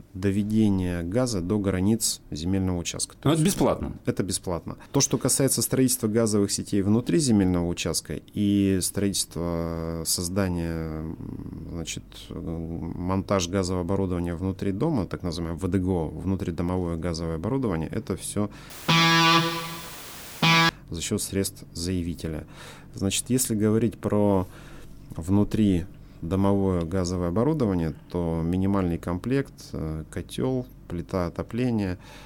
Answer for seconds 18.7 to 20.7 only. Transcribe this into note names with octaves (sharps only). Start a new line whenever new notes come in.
E3
E3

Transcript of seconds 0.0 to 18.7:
доведения газа до границ земельного участка. Но это бесплатно. Это бесплатно. То, что касается строительства газовых сетей внутри земельного участка и строительства создания, значит, монтаж газового оборудования внутри дома, так называемое ВДГО, внутридомовое газовое оборудование, это все